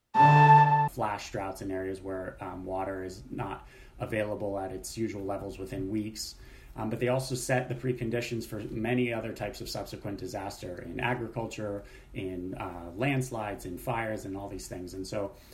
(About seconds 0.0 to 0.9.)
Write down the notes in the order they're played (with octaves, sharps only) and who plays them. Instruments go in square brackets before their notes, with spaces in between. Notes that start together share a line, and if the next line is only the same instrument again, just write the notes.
[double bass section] D3 [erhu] A5